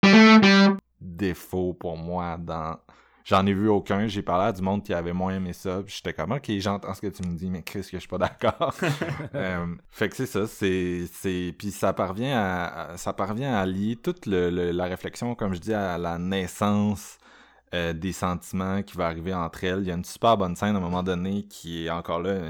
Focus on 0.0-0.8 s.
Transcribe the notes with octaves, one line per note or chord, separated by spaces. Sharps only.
G3
A3
G3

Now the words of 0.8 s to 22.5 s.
défaut pour moi dans... J'en ai vu aucun, j'ai parlé à du monde qui avait moins aimé ça, j'étais comme, ok, j'entends ce que tu me dis, mais Chris, que je suis pas d'accord. Euh, fait que c'est ça, c'est, c'est, puis ça parvient à, à- ça parvient à lier toute le, le- la réflexion, comme je dis, à la naissance euh, des sentiments qui va arriver entre elles. Il y a une super bonne scène à un moment donné qui est encore là